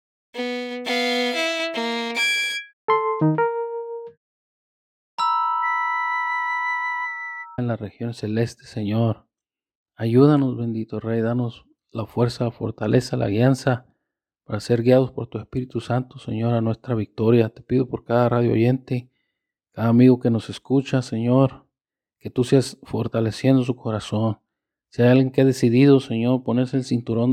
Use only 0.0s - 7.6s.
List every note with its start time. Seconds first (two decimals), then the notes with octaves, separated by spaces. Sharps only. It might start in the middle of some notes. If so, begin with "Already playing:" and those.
0.35 B3
0.85 B3 F5
1.35 E4
1.74 A#3
2.15 G#6 D7
2.88 A4 C6
3.21 D#3 D#4
3.38 A#4
5.19 A#5 B5 E6
5.63 B6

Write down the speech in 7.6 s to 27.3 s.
en la región celeste, Señor. Ayúdanos, bendito Rey, danos la fuerza, la fortaleza, la guianza para ser guiados por tu Espíritu Santo, Señor, a nuestra victoria. Te pido por cada radio oyente, cada amigo que nos escucha, Señor, que tú seas fortaleciendo su corazón. Si hay alguien que ha decidido, Señor, ponerse el cinturón